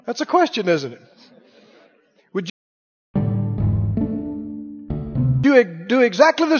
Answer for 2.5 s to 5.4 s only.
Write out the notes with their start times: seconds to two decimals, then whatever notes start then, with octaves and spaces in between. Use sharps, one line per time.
3.15 A2 D3 G3
3.58 G#1 E2 G#2
3.97 A3 D4
4.90 D2
5.15 C3 B3